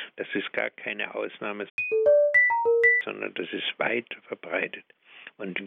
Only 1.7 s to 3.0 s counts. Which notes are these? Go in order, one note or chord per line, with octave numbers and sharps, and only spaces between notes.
D#7
A4
D5
B6
A#5
A#4
B6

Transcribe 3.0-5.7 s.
sondern das ist weit verbreitet. Und